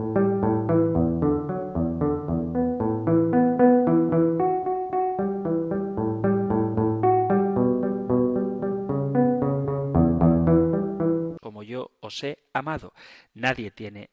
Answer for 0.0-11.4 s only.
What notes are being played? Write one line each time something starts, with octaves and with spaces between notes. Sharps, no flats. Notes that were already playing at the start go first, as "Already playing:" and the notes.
Already playing: A2
G3
A2
E3
E2
D3
F#3
E2
D3
E2
B3
A2
E3
B3
B3
E3
E3
F#4
F#4
F#4
G3
E3
G3
A2
G3
A2
A2
F#4
G3
B2
G3
B2
G3
G3
C#3
B3
C#3
C#3
E2
E2
E3
G3
E3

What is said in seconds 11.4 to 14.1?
como yo os he amado. Nadie tiene